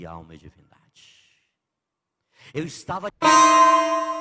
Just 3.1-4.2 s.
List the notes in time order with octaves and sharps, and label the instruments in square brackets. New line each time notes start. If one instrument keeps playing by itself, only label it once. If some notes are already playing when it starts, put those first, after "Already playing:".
[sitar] D#4 E4 [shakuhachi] C6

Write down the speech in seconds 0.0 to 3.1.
alma e divindade. Eu estava